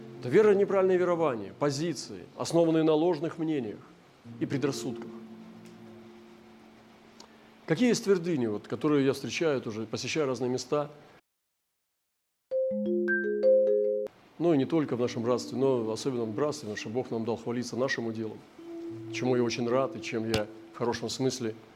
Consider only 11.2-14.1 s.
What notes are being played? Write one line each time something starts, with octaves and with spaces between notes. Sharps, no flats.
C5
G#3
F4
G6
G#4
C5
G#4
C5